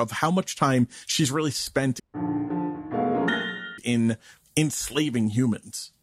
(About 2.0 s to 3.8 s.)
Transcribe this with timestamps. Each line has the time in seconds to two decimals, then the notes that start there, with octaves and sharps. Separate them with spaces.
2.14 A#1 D#2 D3 F3
2.47 D3 F3
2.74 D#2
2.91 E1 B2 G#3 A3 B3 F5
3.14 F3 F#3 A3 A#3 C#4 F4
3.27 F6 F#6 A6 A#6 G7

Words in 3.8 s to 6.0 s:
in enslaving humans.